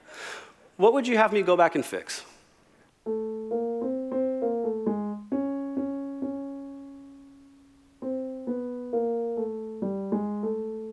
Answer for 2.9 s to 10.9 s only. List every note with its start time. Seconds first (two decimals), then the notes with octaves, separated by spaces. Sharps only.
3.06 A3
3.51 A#3
3.81 C4
4.12 C4
4.42 A#3
4.64 A3
4.86 G#3
5.32 C#4
5.77 C#4
6.22 C#4
8.02 C4
8.47 B3
8.93 A#3
9.37 A3
9.82 G3
10.12 G#3
10.43 A3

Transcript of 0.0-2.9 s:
What would you have me go back and fix?